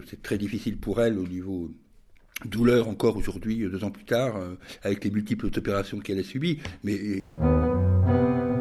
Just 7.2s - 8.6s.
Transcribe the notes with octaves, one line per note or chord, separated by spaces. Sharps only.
D#2 B3
F#2
C3 B3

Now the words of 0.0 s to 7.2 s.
c'est très difficile pour elle au niveau douleur encore aujourd'hui, deux ans plus tard, avec les multiples opérations qu'elle a subies, mais